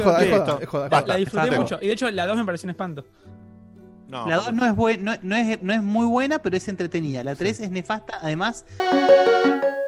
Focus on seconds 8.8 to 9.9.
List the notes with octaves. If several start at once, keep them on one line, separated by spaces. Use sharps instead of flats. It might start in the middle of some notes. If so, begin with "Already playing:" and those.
Already playing: F#4
C#4
C#5
A#4
C#4
C#5